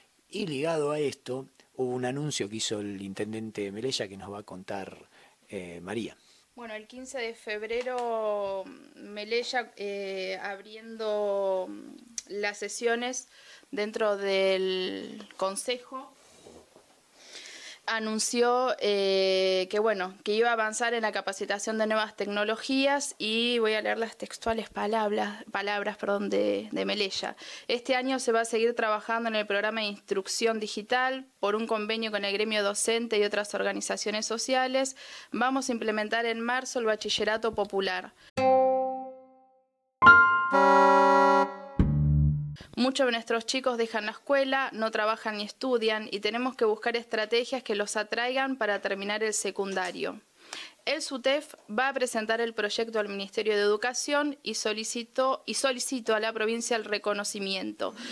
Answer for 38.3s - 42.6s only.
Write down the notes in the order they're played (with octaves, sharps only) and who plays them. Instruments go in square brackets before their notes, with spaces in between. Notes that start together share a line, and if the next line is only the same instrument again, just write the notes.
[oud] C4
[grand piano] C6 F6
[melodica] G3 C#4
[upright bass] D2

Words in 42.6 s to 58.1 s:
Muchos de nuestros chicos dejan la escuela, no trabajan ni estudian y tenemos que buscar estrategias que los atraigan para terminar el secundario. El SUTEF va a presentar el proyecto al Ministerio de Educación y solicitó, y solicito a la provincia el reconocimiento